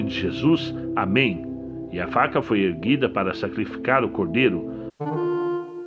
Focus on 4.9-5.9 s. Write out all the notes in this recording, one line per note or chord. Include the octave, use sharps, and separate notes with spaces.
D3
D4
D#3
F4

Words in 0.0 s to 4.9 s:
de Jesus. Amém. E a faca foi erguida para sacrificar o cordeiro,